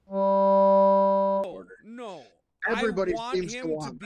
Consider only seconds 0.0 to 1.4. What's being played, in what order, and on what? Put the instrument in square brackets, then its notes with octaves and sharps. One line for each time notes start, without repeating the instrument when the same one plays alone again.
[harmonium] G3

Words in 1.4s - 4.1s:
Order. no. Everybody I want seems to him to, want be